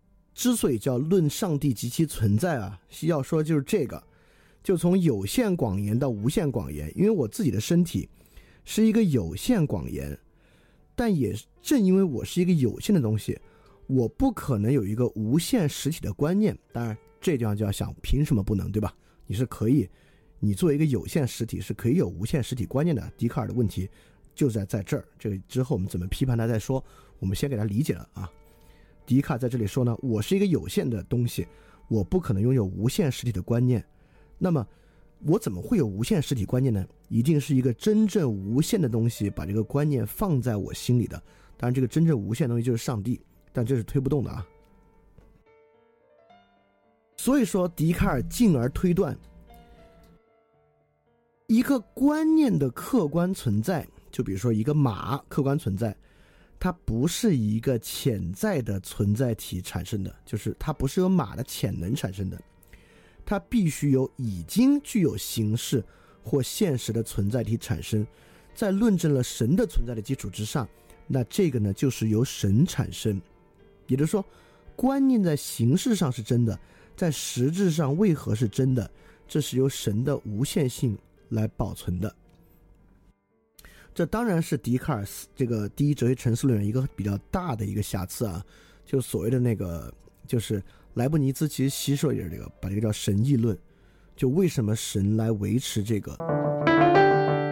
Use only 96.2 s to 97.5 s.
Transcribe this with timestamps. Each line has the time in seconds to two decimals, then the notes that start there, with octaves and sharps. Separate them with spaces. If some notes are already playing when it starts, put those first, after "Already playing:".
Already playing: E3
96.29 D3
96.44 D3
96.61 D3
96.67 E4
96.77 D3 F4
96.94 D3 G4
97.11 D3
97.28 D3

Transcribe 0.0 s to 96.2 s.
之所以叫论上帝及其存在啊，要说就是这个，就从有限广言到无限广言，因为我自己的身体。是一个有限广言，但也正因为我是一个有限的东西，我不可能有一个无限实体的观念。当然，这地方就要想，凭什么不能，对吧？你是可以，你作为一个有限实体是可以有无限实体观念的。笛卡尔的问题就在在这儿，这个之后我们怎么批判他再说。我们先给他理解了啊。笛卡在这里说呢，我是一个有限的东西，我不可能拥有无限实体的观念。那么。我怎么会有无限实体观念呢？一定是一个真正无限的东西把这个观念放在我心里的。当然，这个真正无限的东西就是上帝，但这是推不动的啊。所以说，笛卡尔进而推断，一个观念的客观存在，就比如说一个马客观存在，它不是一个潜在的存在体产生的，就是它不是由马的潜能产生的。它必须由已经具有形式或现实的存在体产生，在论证了神的存在的基础之上，那这个呢就是由神产生。也就是说，观念在形式上是真的，在实质上为何是真的？这是由神的无限性来保存的。这当然是笛卡尔斯这个第一哲学陈述论一个比较大的一个瑕疵啊，就所谓的那个就是。莱布尼兹其实吸收也是这个，把这个叫神议论，就为什么神来维持这个，